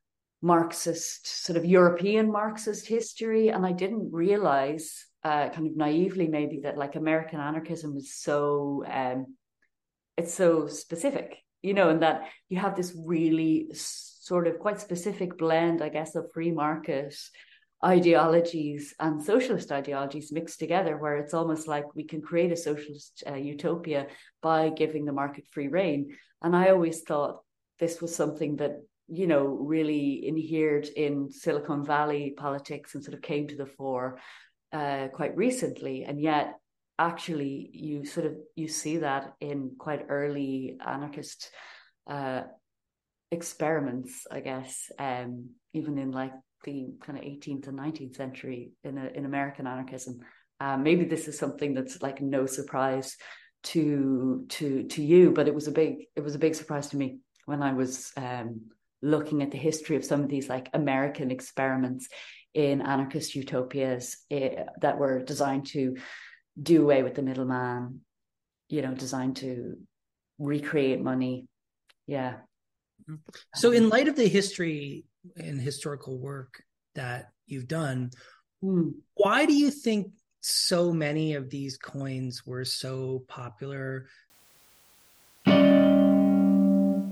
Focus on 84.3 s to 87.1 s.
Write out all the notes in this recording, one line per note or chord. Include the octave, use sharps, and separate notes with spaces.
G3 C#4 D#4 G#4 D5 D#5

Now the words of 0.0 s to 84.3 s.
Marxist, sort of European Marxist history. And I didn't realize, uh, kind of naively maybe, that like American anarchism is so, um, it's so specific, you know, and that you have this really sort of quite specific blend, I guess, of free market ideologies and socialist ideologies mixed together, where it's almost like we can create a socialist uh, utopia by giving the market free reign. And I always thought this was something that you know, really inhered in Silicon Valley politics and sort of came to the fore uh, quite recently. And yet, actually, you sort of you see that in quite early anarchist uh, experiments, I guess, um, even in like the kind of 18th and 19th century in a, in American anarchism. Um, maybe this is something that's like no surprise to to to you, but it was a big it was a big surprise to me when I was um, looking at the history of some of these like American experiments in anarchist utopias eh, that were designed to do away with the middleman, you know, designed to recreate money. Yeah. So, in light of the history and historical work that you've done, mm. why do you think so many of these coins were so popular